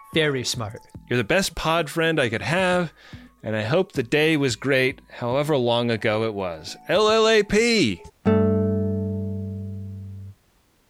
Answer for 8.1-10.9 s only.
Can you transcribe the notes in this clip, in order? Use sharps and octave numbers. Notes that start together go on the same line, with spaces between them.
G2 A3